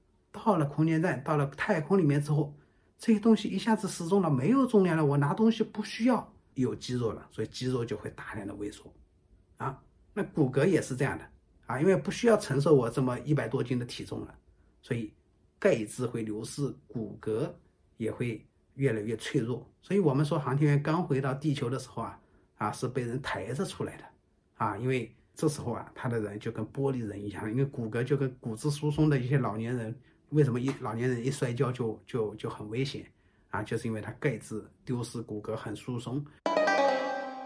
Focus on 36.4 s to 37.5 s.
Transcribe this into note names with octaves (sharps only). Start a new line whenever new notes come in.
E4
D#5
G4
C#4
C4